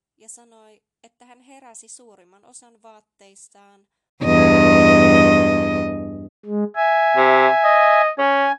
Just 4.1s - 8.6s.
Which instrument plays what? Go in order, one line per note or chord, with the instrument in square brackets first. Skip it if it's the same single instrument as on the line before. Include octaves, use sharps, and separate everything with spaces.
[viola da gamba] E2 G2 D#5
[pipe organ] G#3
E5 G#5
[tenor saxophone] C3
D#5
[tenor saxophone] C#4 [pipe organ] G#5